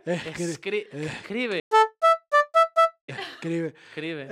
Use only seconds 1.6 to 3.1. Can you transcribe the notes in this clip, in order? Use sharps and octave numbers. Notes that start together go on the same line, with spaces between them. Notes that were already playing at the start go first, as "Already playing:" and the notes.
A4
E5
D5
E5
E5